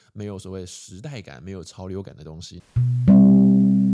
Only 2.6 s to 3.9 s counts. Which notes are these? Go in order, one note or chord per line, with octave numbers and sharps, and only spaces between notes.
B2
G3 C4